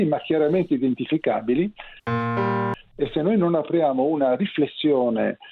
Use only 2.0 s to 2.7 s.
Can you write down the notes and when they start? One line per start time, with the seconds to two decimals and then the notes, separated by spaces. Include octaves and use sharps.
2.07 A#2
2.37 G3